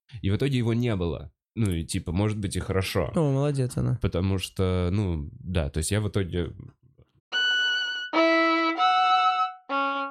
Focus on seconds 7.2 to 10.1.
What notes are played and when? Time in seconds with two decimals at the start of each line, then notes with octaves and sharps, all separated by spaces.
7.32 F#6
8.13 E4 E5
8.77 F#5 E6
9.70 C#4